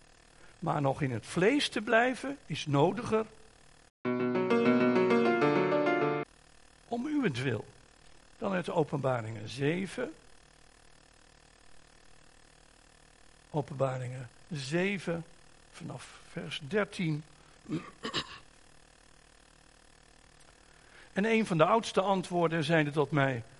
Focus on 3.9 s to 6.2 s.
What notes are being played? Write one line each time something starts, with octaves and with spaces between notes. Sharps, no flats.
B2
B2
F#3
A#3
B2
B2
F#3
A#3
F4
D3
F#3
D4
F4
D3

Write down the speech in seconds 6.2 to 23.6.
om uwentwil. Dan uit Openbaringen 7. Openbaringen 7 vanaf vers 13. En een van de oudste antwoorden zeide tot mij: